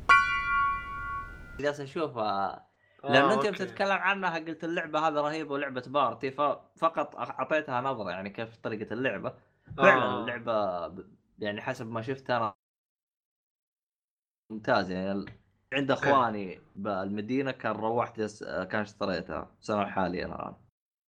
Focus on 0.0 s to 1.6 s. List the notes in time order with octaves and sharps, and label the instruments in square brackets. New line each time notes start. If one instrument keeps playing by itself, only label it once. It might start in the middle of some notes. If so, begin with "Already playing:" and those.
[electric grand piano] C#6 F6 F#6 B6 D7